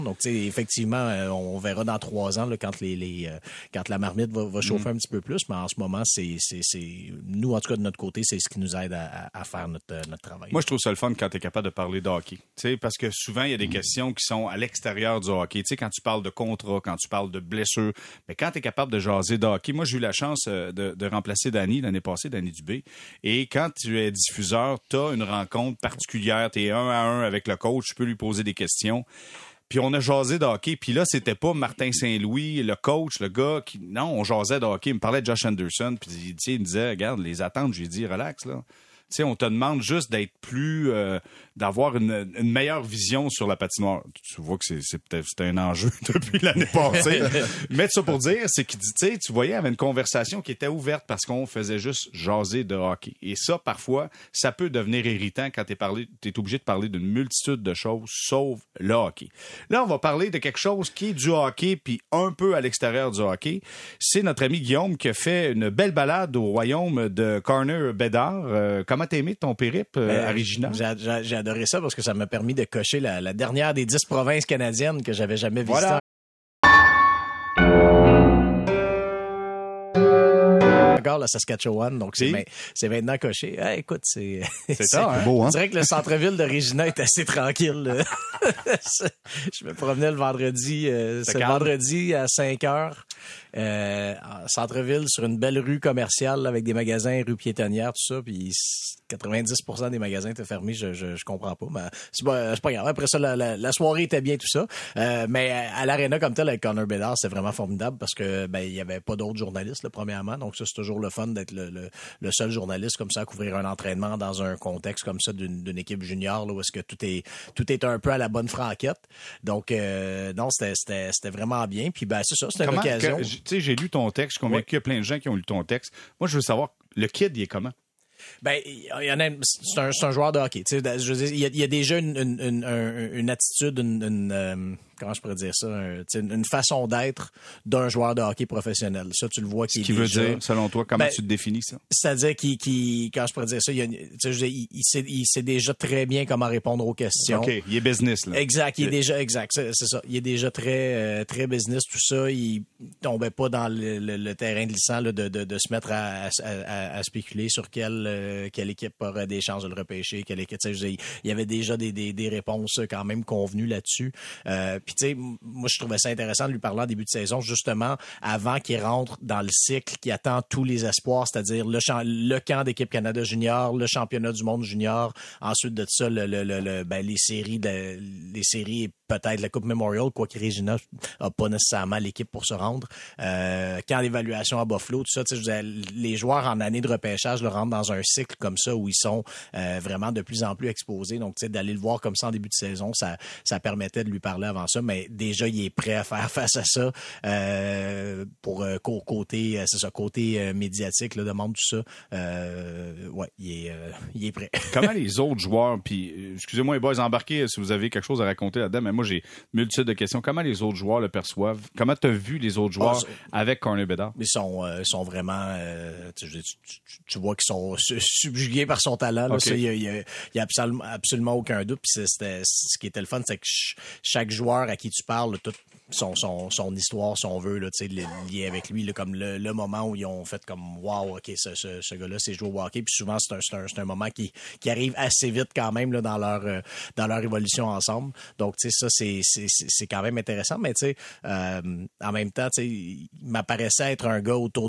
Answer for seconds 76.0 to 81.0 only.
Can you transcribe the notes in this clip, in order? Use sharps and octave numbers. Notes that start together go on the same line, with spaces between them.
C#6 A6
B1 F2 F#5
C2 F#2 B3
G3
F#3 G4
D#2 D3 F#3 B3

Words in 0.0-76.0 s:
Donc, effectivement, euh, on verra dans trois ans là, quand les, les euh, quand la marmite va, va chauffer un petit peu plus. Mais en ce moment, c'est, c'est, c'est nous, en tout cas de notre côté, c'est ce qui nous aide à, faire notre, euh, notre travail. Moi, je trouve ça le fun quand tu es capable de parler de hockey. Tu sais, parce que souvent, il y a des questions qui sont à l'extérieur du hockey. Tu sais, quand tu parles de contrat, quand tu parles de blessures, mais quand tu es capable de jaser de hockey, moi, j'ai eu la chance de, de remplacer Danny l'année passée, Danny Dubé. Et quand tu es diffuseur, tu as une rencontre particulière, tu es un à un avec le coach, tu peux lui poser des questions. Puis on a jasé de. Puis là, c'était pas Martin Saint-Louis, le coach, le gars qui... Non, on jasait de hockey. Il me parlait de Josh Anderson. Puis il me disait, regarde, les attentes. J'ai dit, relax, là. Tu sais, on te demande juste d'être plus, euh, d'avoir une, une meilleure vision sur la patinoire. Tu vois que c'est, c'est peut-être un enjeu depuis l'année passée. Mais ça pour dire, c'est qu'il dit, tu sais, tu voyais, il y avait une conversation qui était ouverte parce qu'on faisait juste jaser de hockey. Et ça, parfois, ça peut devenir irritant quand t'es parlé, t'es obligé de parler d'une multitude de choses, sauf le hockey. Là, on va parler de quelque chose qui est du hockey, puis un peu à l'extérieur du hockey. C'est notre ami Guillaume qui a fait une belle balade au royaume de Corner Bédard. Euh, comment t'as aimé ton périple euh, Ben, à Regina? J'ai, adoré ça parce que ça m'a permis de cocher la, la dernière des dix provinces canadiennes que j'avais jamais visité Voilà.